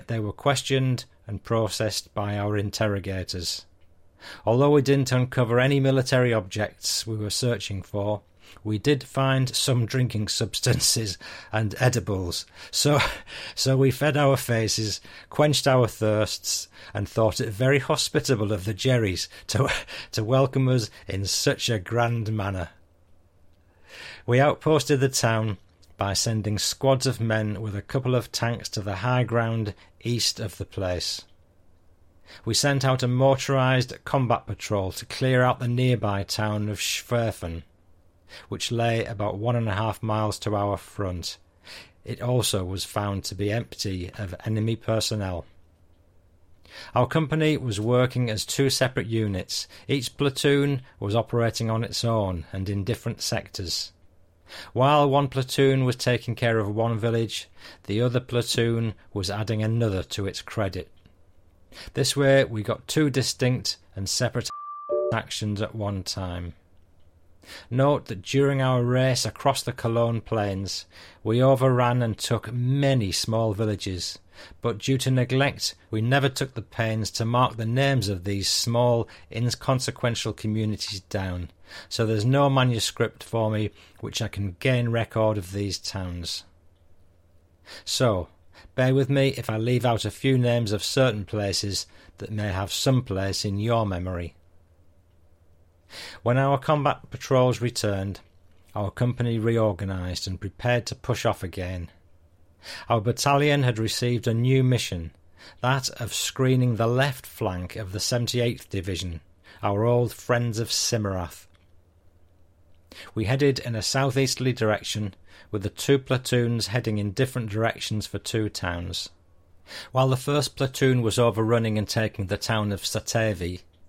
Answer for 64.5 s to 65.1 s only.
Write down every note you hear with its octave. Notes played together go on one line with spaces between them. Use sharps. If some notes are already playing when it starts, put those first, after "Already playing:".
Already playing: D6
F#4 A4 D5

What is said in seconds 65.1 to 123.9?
actions at one time. Note that during our race across the Cologne plains, we overran and took many small villages, but due to neglect, we never took the pains to mark the names of these small, inconsequential communities down, so there's no manuscript for me which I can gain record of these towns. So, bear with me if I leave out a few names of certain places that may have some place in your memory. When our combat patrols returned, our company reorganised and prepared to push off again. Our battalion had received a new mission, that of screening the left flank of the 78th Division, our old friends of Simmerath. We headed in a southeasterly direction, with the two platoons heading in different directions for two towns. While the first platoon was overrunning and taking the town of Satzvey,